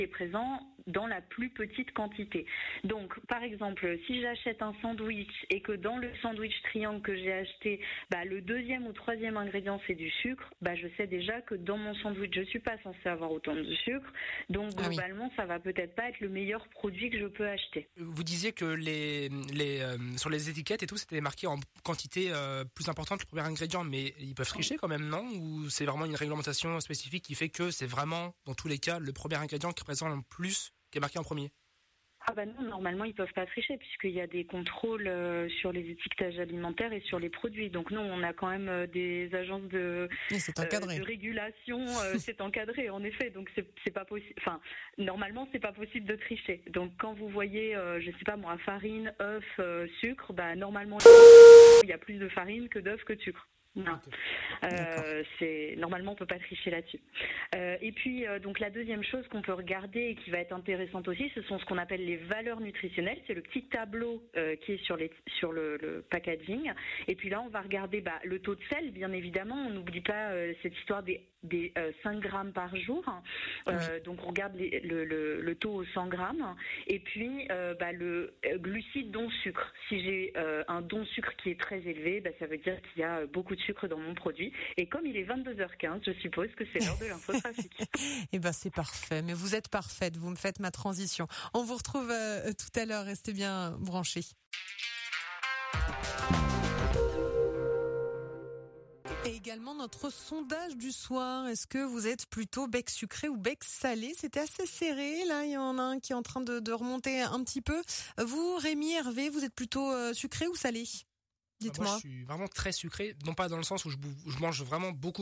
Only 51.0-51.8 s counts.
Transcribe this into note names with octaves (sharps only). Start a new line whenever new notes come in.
A#4